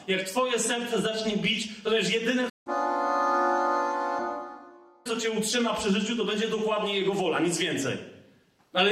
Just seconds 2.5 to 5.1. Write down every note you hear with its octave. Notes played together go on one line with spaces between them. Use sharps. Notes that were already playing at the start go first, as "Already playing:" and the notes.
B3 C#4 D4 F4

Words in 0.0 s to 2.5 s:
Jak twoje serce zacznie bić, to wiesz, jedyne